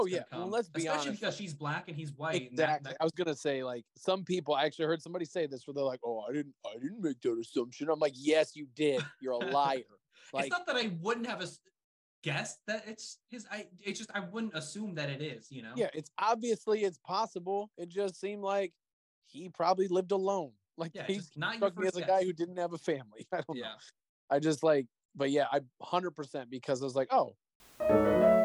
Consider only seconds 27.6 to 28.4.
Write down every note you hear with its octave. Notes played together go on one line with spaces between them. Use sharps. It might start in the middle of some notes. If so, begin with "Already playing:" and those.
D#5
G#2 A4 C#5
B4 D#5
F#3 A3
C#5 E5